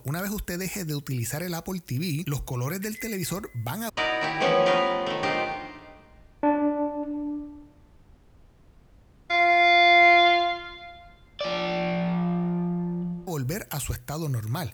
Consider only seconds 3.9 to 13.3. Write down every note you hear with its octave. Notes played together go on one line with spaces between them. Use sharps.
D#4 E4 F#4 A#4 D5 D#5
D#3 E4 G4
E3 F3 A3 B3 C#4
F3 A3 B3 F4 A#4 B4
D#3 A3
D4 D#4 F4 G4 C5
D4
F4
F3 D5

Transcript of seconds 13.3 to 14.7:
volver a su estado normal.